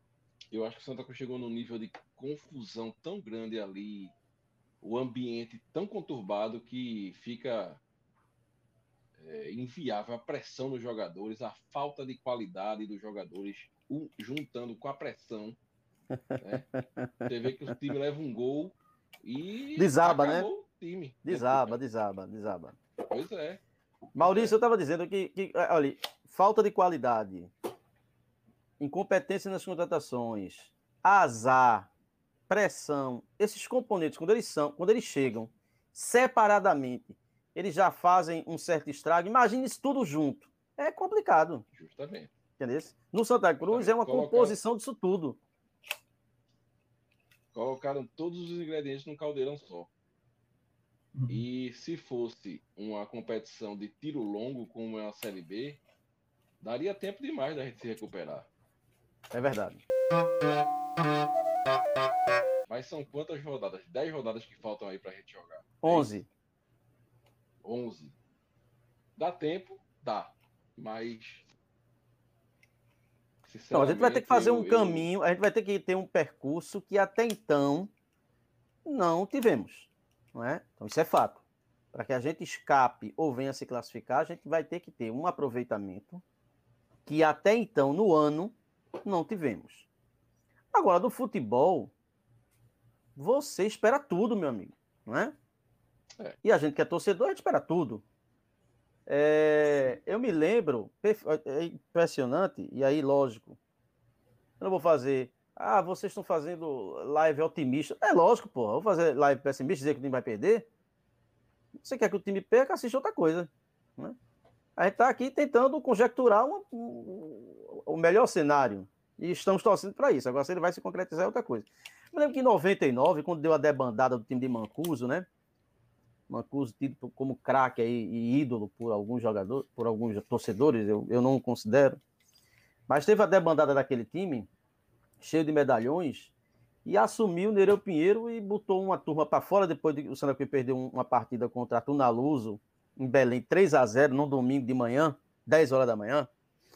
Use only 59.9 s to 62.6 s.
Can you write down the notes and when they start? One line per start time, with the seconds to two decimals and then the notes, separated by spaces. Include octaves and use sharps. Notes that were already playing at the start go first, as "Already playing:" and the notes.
Already playing: C5
60.10 E3
60.41 D3 B4
60.52 F#5
60.97 E3
61.03 D3
61.34 E5
61.45 E5
61.56 F#5
61.66 C3 E5
61.75 F#5
61.85 D5
61.96 C3 E5
62.12 F#5
62.27 B2 D5
62.43 C5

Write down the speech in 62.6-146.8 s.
Mas são quantas rodadas? 10 rodadas que faltam aí pra gente jogar. 11. 11. Dá tempo? Dá. Mas. Então, a gente vai ter que fazer um sinceramente, eu- eu- caminho, a gente vai ter que ter um percurso que até então não tivemos. Não é? Então, isso é fato. Para que a gente escape ou venha se classificar, a gente vai ter que ter um aproveitamento que até então, no ano, não tivemos. Agora, do futebol, você espera tudo, meu amigo. Não é? É. E a gente que é torcedor, a gente espera tudo. É, eu me lembro, perfe- é impressionante, e aí, lógico, eu não vou fazer. Ah, vocês estão fazendo live otimista. É lógico, porra. Vou fazer live pessimista, dizer que o time vai perder. Você quer que o time perca, assiste outra coisa. Né? A gente está aqui tentando conjecturar uma- um- o melhor cenário. E estamos torcendo para isso. Agora, se ele vai se concretizar, é outra coisa. Eu lembro que em 99, quando deu a debandada do time de Mancuso, né? Mancuso tido como craque e ídolo por alguns jogadores, por alguns torcedores, eu, eu não considero. Mas teve a debandada daquele time, cheio de medalhões, e assumiu Nereu Pinheiro e botou uma turma para fora depois de o Cruz perdeu um- uma partida contra a Tunaluso em Belém, 3 a 0 num domingo de manhã, 10 horas da manhã.